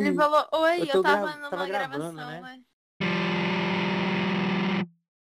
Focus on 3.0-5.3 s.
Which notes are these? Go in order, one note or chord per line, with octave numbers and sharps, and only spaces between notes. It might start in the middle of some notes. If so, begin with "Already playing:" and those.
F3 G3